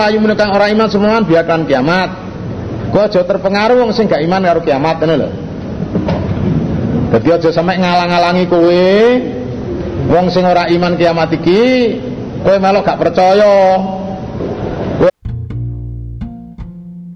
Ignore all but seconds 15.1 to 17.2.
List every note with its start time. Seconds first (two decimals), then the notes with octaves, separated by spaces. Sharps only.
15.25 F2 A#2
15.50 A#1
16.21 F3 A#3
16.58 E3 F3